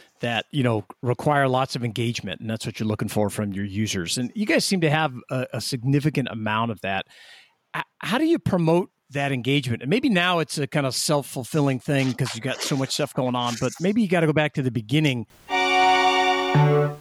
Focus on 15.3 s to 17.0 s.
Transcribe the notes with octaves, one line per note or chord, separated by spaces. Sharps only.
C#4 F#4 F#5 A#5 D6
D3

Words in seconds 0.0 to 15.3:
that you know require lots of engagement, and that's what you're looking for from your users. And you guys seem to have a, a significant amount of that. How do you promote that engagement? And maybe now it's a kind of self fulfilling thing because you got so much stuff going on. But maybe you got to go back to the beginning.